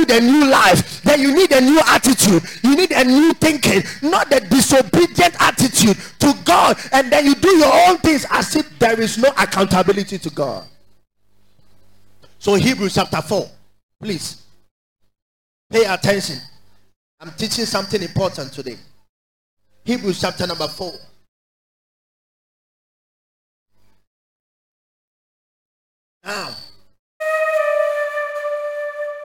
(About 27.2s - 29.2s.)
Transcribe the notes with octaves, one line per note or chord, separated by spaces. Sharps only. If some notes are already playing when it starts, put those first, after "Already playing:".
Already playing: D#5
D#5
D5
D5